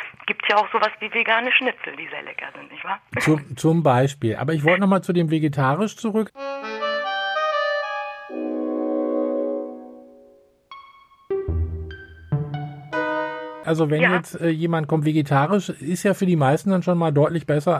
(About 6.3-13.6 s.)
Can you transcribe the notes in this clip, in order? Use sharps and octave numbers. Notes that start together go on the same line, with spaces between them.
C#4
A3
D5
G5
D#5
D5
G#5
B3 D#4 F#4 G#4 C5 C#5
C#6
G4
E2
G6
D3
F#5
D#4 B4